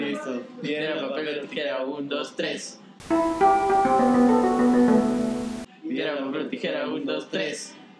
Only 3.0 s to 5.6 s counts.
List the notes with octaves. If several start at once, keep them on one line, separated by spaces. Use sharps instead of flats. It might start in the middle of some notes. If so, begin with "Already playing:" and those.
E4
G4
G4
C4
B3
B3
A4
F#4
B3
B3
A3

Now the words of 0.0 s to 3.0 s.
¿eh? listo. Piedra, papel o tijera, un, dos, tres.